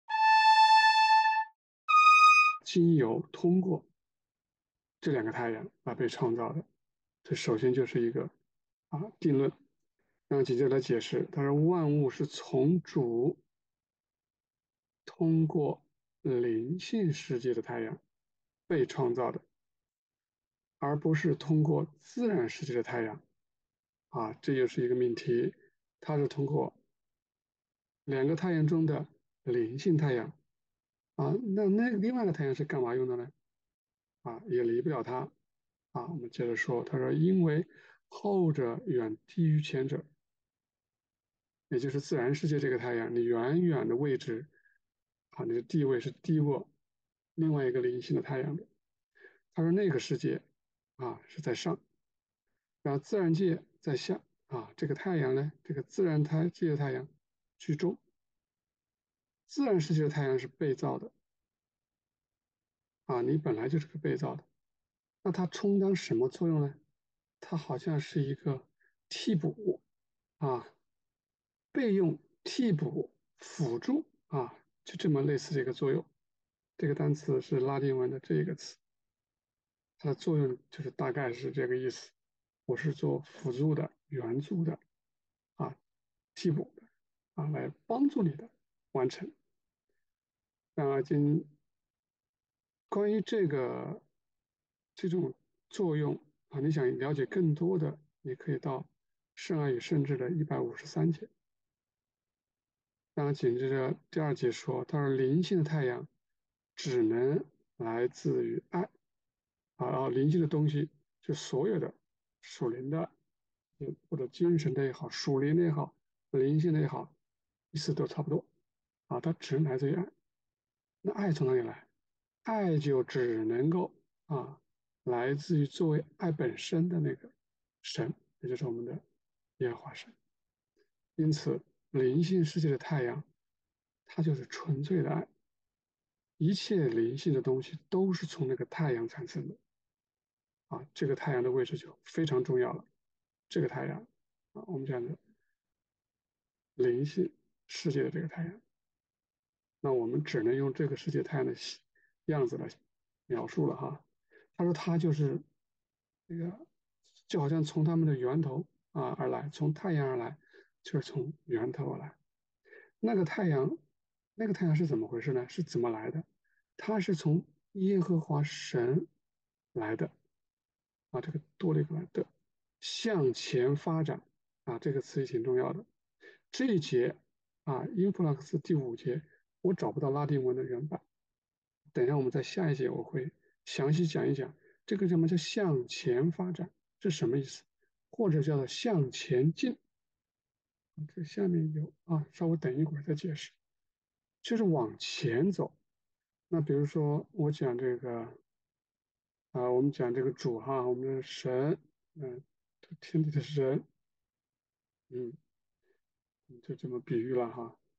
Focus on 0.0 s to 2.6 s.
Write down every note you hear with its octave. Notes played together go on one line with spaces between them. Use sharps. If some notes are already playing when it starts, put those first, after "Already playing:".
A5
D#6